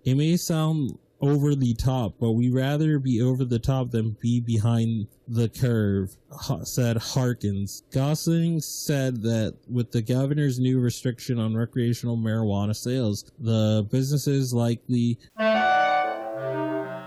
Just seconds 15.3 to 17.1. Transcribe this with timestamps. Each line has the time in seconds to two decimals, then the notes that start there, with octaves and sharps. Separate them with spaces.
15.38 A3
15.54 A#2 D5 F#5
15.71 D#4
15.86 C4
16.03 A2
16.19 A2
16.35 C3
16.51 D#4
16.67 C3
16.82 F#3